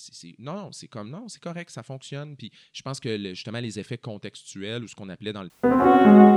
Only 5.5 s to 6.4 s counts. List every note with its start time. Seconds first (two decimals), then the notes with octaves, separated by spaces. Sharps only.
5.63 B3
5.71 C4
5.80 C#4 F#4
6.05 G#3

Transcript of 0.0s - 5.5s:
non, non, c'est comme non, c'est correct, ça fonctionne. Puis je pense que le- justement les effets contextuels ou ce qu'on appelait dans le